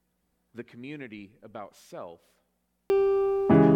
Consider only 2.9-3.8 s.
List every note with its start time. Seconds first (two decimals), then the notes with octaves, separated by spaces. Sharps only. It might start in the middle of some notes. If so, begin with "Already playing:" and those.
Already playing: G4
3.49 C#3 E3 G#3